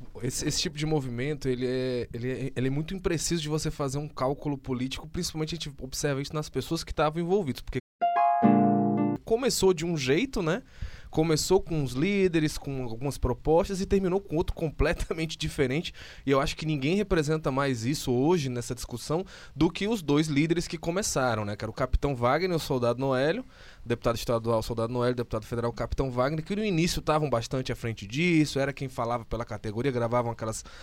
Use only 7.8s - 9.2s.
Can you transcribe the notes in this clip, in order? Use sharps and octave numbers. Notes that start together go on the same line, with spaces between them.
F5
G#5 C6 C#6 D#6
A#2 D3 G#3 D4 F4
D4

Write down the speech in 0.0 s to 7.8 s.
esse, esse, tipo de movimento ele é, ele, é, ele é muito impreciso de você fazer um cálculo político, principalmente a gente observa isso nas pessoas que estavam envolvidas, porque